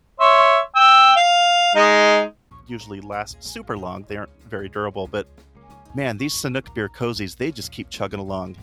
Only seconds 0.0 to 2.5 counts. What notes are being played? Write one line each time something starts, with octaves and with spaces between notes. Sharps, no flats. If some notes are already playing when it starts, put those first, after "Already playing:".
C#5 E5 C6
G5 E6
F5
G#3 D#4